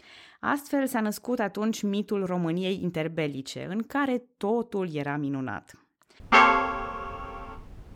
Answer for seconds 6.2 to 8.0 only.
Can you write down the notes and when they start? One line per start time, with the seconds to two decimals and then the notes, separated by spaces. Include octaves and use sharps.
6.32 A#3 C4 G4 A4 C#5 F5